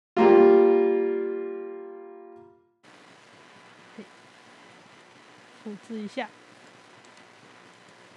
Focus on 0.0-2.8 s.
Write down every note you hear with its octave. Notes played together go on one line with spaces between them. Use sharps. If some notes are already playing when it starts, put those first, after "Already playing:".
G3 A#3 F4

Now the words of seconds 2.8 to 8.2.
嘿，复制一下。